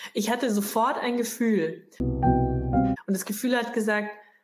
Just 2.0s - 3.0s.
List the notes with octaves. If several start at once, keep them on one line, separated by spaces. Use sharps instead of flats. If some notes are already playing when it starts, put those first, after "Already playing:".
Already playing: C2 B2 B3
C2 B2 B3 G5
B2 G3 C4 F5